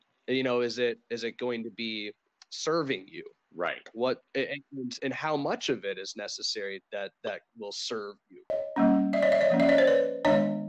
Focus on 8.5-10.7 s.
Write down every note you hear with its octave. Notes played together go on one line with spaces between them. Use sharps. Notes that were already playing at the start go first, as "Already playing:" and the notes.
Already playing: C#5 D#5
G3 A#3 C#4
D5 E5
C#5 D#5
D5 E5
C#5 D#5
F3 A#3 C#4
D5 E5
C#5 D#5
C5 D5
B4 C#5
D#3 G#3 B3 D4 C#5 D#5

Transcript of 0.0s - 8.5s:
you know is it is it going to be serving you? Right. What and, and how much of it is necessary that that will serve you?